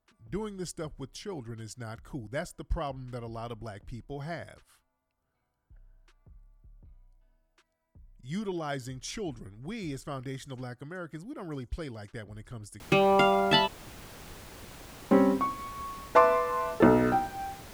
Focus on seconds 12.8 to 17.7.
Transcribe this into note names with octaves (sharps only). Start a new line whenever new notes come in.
G3
F5
E5 A5 B5
G3 C4 C#4
C#6
B4 E5 A5 C6 D6
B1 A4
G5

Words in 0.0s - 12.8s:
Doing this stuff with children is not cool. That's the problem that a lot of black people have. Utilizing children. We, as foundational black Americans, we don't really play like that when it comes to